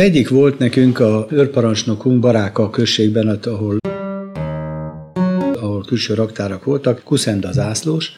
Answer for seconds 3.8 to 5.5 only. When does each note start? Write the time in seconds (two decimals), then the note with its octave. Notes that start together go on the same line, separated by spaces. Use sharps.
3.85 G3
4.35 D#2
5.16 F#3
5.41 C#4